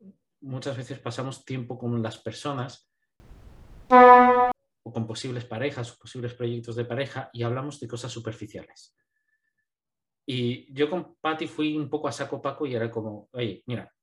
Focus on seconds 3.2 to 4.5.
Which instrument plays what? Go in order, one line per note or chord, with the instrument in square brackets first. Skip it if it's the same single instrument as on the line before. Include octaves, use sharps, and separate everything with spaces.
[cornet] B3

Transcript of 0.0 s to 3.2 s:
muchas veces pasamos tiempo con las personas